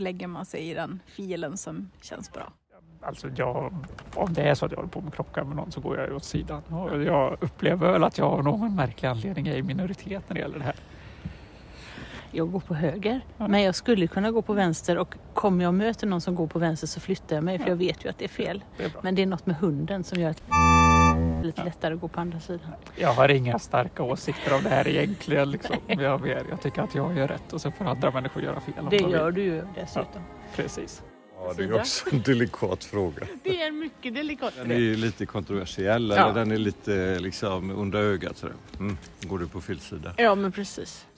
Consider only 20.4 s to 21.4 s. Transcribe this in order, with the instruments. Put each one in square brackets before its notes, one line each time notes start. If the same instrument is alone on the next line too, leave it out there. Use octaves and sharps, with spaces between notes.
[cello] E2 [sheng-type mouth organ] A5 D6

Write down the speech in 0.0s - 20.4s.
lägger man sig i den filen som känns bra. Alltså jag, om det är så att jag håller på med klockan med någon så går jag åt sidan. Och jag upplever väl att jag av någon märklig anledning är i minoritet när det gäller det här. Jag går på höger. Ja. Men jag skulle kunna gå på vänster och kommer jag möter någon som går på vänster så flyttar jag mig för Ja. jag vet ju att det är fel. Det är. Men det är något med hunden som gör att det